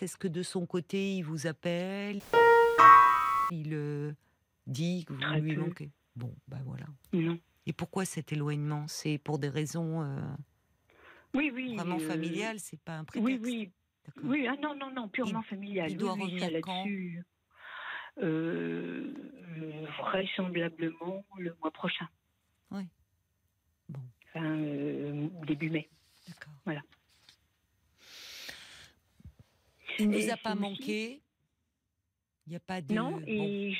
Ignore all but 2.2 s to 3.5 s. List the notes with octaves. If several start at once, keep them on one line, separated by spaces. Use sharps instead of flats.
A#4
B5 C#6 D#6 E6 G6 A#6